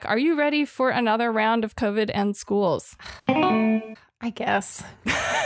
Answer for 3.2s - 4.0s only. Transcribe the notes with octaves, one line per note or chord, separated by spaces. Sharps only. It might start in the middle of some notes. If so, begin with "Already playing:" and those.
C4
D#4
F#4
A3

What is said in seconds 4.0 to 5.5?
I guess.